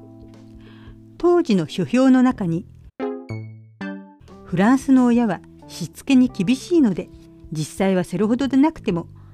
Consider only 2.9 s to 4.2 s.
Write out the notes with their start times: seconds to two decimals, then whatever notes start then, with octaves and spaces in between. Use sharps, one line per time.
3.00 C4 F4 G#4
3.29 A2 C#7
3.81 G3 D4 A5 G6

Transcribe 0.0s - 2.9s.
当時の書評の中に